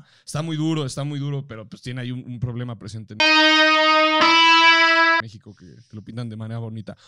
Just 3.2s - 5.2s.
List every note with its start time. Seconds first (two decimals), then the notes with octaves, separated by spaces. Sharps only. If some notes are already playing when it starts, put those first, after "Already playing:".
Already playing: D#4
4.21 E4